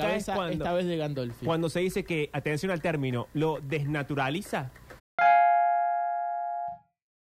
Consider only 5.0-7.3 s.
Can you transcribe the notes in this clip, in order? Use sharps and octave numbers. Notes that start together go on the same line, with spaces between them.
F5 G#5